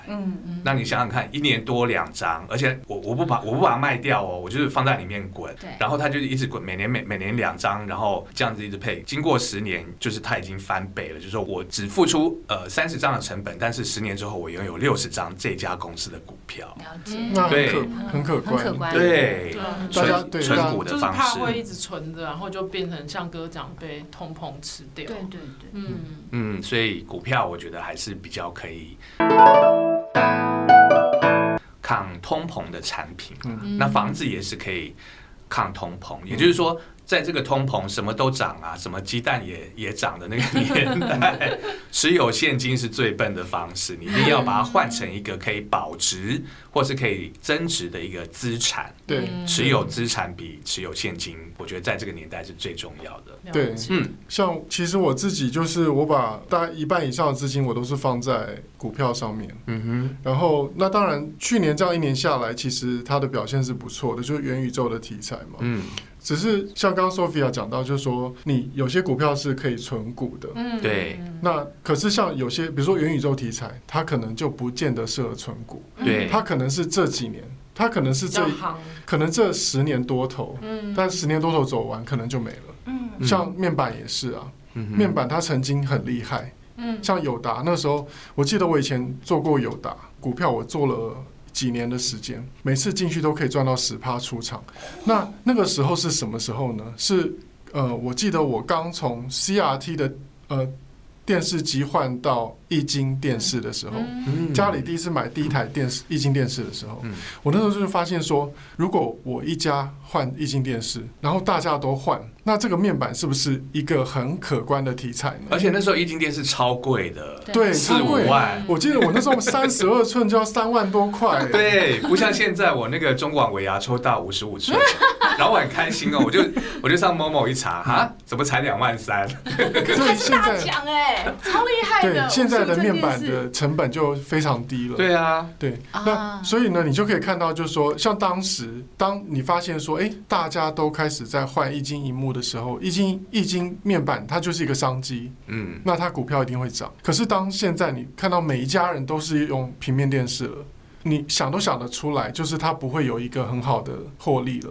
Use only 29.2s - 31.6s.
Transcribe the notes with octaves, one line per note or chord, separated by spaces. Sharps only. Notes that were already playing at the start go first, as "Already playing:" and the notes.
Already playing: E3 A3 E4 E5
A4
B4
C#5
D5
E5
A2 E3 B3 E4
F#5
D5
E5
D5
A2 E3